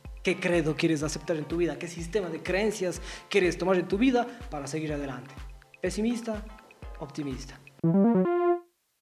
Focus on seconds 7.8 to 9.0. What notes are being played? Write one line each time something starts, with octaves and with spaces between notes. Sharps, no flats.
E3
G3
A#3
F#3
F4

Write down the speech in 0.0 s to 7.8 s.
qué credo quieres aceptar en tu vida, qué sistema de creencias quieres tomar en tu vida para seguir adelante. Pesimista, optimista,